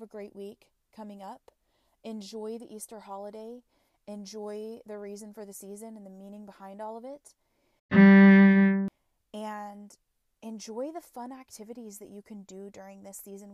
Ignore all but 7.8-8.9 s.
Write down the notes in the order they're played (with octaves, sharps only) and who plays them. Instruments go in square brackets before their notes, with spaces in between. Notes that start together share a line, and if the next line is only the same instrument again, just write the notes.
[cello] G3